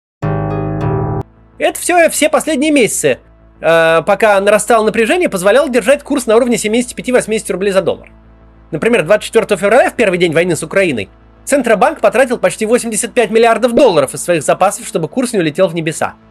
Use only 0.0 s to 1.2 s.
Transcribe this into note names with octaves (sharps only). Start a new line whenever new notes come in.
G#1
G#4
D#1